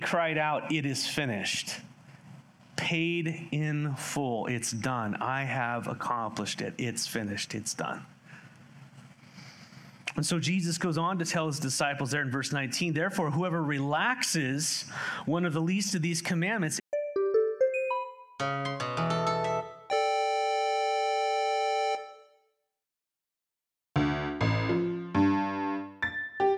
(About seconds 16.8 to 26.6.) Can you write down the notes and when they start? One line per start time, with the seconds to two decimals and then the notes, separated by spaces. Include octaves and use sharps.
16.93 D5
17.16 G4
17.34 A4
17.61 C5
17.74 D#7
17.90 B5
18.40 C#3
18.65 C6
18.80 B2
18.97 E2
19.10 A4
19.27 A4
19.44 E5
19.90 A4 D5 G5
23.96 D2
24.41 A1
24.69 F3
25.15 G2
26.02 A6
26.40 G4